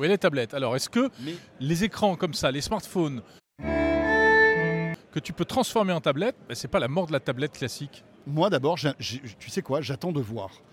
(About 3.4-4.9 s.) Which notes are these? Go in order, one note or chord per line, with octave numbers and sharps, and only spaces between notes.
D2 E4
A4
E3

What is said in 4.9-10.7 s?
que tu peux transformer en tablette, ben, c'est pas la mort de la tablette classique? Moi d'abord, j'ai- j'ai- tu sais quoi, j'attends de voir.